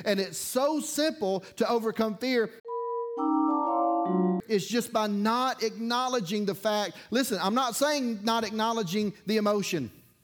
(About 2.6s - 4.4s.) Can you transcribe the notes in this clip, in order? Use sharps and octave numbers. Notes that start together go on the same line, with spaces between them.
A#4 B5
C#4 D#4 G5 A#5 D6 E6
D5 F#5 A5 A#5 D6
E4 C#5 F5 C6
F#3 G#3 D4 F4 F#4